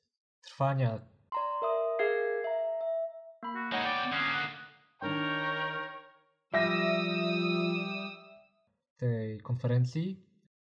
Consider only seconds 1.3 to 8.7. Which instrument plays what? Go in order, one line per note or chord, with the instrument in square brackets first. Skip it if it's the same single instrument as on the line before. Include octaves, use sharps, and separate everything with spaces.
[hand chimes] D5 A#5 C6
A#4 E5 D#6
G#4 A#4 F5 G#6 C7
E5 A#5
E5
[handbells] A#3 B5
[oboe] F#4
[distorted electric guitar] G#3 A#3 [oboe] D#4 [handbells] C#5 F#5
[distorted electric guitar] B2 G5 [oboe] D5
[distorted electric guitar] D3 A#3 [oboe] C#4 [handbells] D#6 F#6 C7
[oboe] F#5
[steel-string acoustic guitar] D#3 D4 D#4 [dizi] A#4 [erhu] C#5 [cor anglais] G5
[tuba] F3 [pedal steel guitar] G3 [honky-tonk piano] E5 A#6 [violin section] D#6 E6